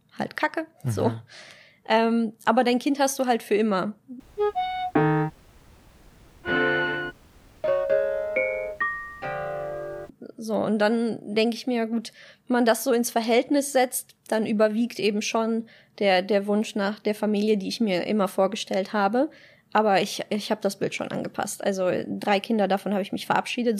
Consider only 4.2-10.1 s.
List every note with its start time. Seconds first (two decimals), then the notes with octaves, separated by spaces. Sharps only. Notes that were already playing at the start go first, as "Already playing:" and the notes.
4.37 G#4
4.54 F#5
4.95 D#3 A4
6.46 D3 C4 F4 A4 F#6
7.64 D#4 F4 F#4 C#5 D#5
7.90 G#3 A4 C#5
8.36 C5 C#7 D7
8.80 D6 A#6
9.22 D3 F3 G4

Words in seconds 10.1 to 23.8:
So, und dann denke ich mir, gut, wenn man das so ins Verhältnis setzt, dann überwiegt eben schon der, der Wunsch nach der Familie, die ich mir immer vorgestellt habe. Aber ich, ich habe das Bild schon angepasst. Also drei Kinder, davon habe ich mich verabschiedet.